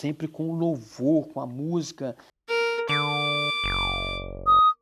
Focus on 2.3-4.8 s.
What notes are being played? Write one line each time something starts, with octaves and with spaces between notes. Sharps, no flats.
A#4
D3 D6
F#1
D#6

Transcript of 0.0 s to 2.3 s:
sempre com louvor, com a música